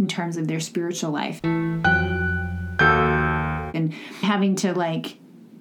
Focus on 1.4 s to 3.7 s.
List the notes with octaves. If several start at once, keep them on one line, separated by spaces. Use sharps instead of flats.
E3 A3
F2 F3 F#3 G5 F#6
D#2 F3 F#4 A4 A5 G6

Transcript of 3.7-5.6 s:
And having to like